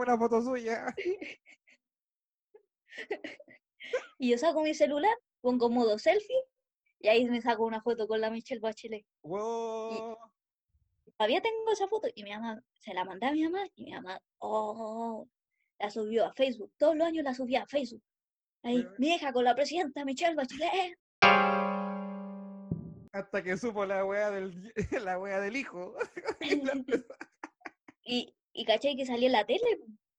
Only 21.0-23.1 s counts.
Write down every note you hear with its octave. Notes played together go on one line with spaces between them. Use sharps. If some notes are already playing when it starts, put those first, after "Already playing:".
G3 G#4 C5 C#5 F5 G5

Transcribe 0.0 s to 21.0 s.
una foto suya. Y yo saco mi celular, pongo modo selfie y ahí me saco una foto con la Michelle Bachelet. Wow. Todavía tengo esa foto y mi mamá se la mandé a mi mamá y mi mamá, oh, la subió a Facebook. Todos los años la subía a Facebook. Ahí, Pero- mi hija con la presidenta Michelle Bachelet.